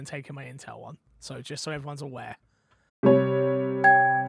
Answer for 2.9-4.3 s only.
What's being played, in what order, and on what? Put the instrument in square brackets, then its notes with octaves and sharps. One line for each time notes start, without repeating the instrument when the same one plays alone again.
[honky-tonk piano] C3 G3 C#5
[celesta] G5 G#6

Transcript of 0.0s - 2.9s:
and taking my Intel one. So just so everyone's aware,